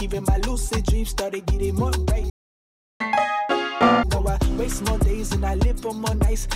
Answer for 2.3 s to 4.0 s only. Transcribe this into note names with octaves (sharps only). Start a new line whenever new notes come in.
A3 B6 C7
D#5 G#5
C#4 F4 G#4
A#1 B3 F4 F5 D6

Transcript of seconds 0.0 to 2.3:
Even my lucid dreams started getting more right.